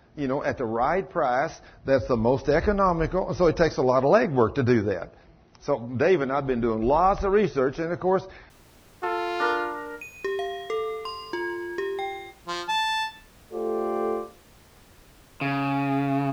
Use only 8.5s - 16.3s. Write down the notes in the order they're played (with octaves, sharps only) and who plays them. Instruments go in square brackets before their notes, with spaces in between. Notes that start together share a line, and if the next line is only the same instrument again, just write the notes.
[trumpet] F4 [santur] A4
[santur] D4 A#4
[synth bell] D#7
G4
F5
A4
C6
F4
G4
G5
[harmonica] F3
A5
[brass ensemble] A3 F4 G4 A4 C5 D5
[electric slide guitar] C#3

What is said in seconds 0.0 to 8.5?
you know, at the right price that's the most economical. So it takes a lot of legwork to do that. So Dave and I've been doing lots of research, and of course,